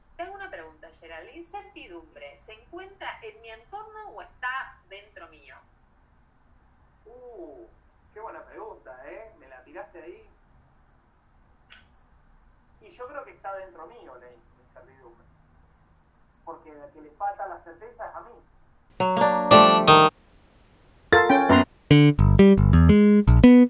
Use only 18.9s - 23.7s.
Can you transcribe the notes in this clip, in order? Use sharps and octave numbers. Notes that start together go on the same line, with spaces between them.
F#3
A#3 D4
F3 G3 A3 D4
D#3
F4 A4 A#4 A6
C#4 G5
F#2 B3 B4 A#5 C6
D3
G1
G3
G1
E2
G#3
A#1
B3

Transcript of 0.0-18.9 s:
Tengo una pregunta, Gerald. ¿La incertidumbre se encuentra en mi entorno o está dentro mío? Uh, qué buena pregunta, ¿eh? Me la tiraste ahí. Y yo creo que está dentro mío la incertidumbre porque el que le falta la certeza es a mí.